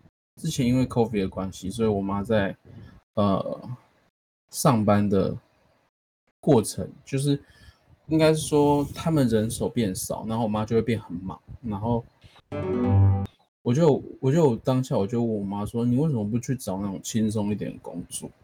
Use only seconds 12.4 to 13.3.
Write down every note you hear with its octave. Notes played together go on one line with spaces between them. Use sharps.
D3
F#3
B3
G2